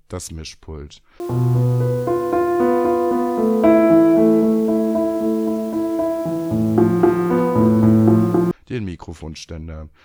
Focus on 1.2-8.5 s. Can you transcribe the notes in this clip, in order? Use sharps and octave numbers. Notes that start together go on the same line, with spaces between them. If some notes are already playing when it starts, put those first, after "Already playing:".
Already playing: F4
B2
B3
B4
F4
F4
B3
F4
B3
A3
E4
E3
A3
A3
E4
E4
A3
E4
E4
E4
E3
A2
F3
F3
B3
A2
A2
F3
F3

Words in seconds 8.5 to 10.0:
den Mikrofonständer.